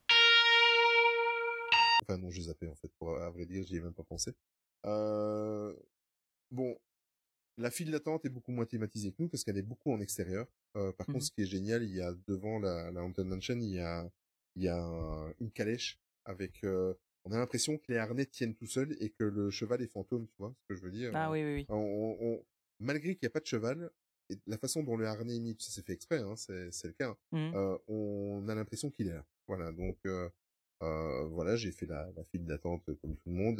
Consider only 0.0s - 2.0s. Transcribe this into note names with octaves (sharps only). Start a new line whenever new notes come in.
A#4
A#5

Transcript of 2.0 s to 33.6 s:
Enfin non, j'ai zappé en fait. Pour à vrai dire, j'y ai même pas pensé. Euh... Bon, la file d'attente est beaucoup moins thématisée que nous parce qu'elle est beaucoup en extérieur. Euh, par contre, ce qui est génial, il y a devant la, la Haunted Mansion, il y a, il y a un- une calèche avec. euh, on a l'impression que les harnais tiennent tout seuls et que le cheval est fantôme. Tu vois ce que je veux dire? Ah oui, oui, oui. on, on- on- malgré qu'il n'y a pas de cheval, et la façon dont le harnais est mis, ça s'est fait exprès, hein, c'est, c'est le cas. Mhm. euh, on a l'impression qu'il est là. Voilà, donc euh, voilà, j'ai fait la, la file d'attente comme tout le monde.